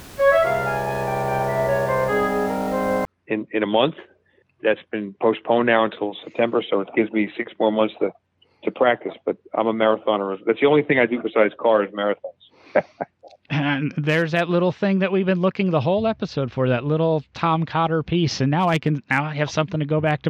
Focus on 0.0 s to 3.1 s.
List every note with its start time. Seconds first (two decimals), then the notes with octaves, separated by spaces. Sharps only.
0.19 C#5
0.32 E5
0.44 C#2 C3 G3 F5
0.64 G#5
0.85 G#5
1.06 G5
1.25 G5
1.46 E5
1.67 C#5
1.87 C5
2.07 G#2 G3 C4 G#4
2.29 G#4
2.48 A#4
2.69 C5